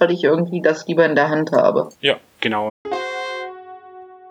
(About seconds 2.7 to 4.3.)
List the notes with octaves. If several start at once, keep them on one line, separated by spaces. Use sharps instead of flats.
G#4
F#4 C5